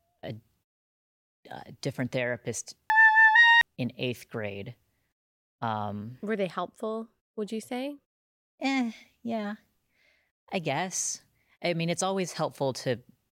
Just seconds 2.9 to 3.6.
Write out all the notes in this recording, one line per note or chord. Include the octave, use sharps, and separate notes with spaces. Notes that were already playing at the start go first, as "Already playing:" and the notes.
Already playing: A5
A#5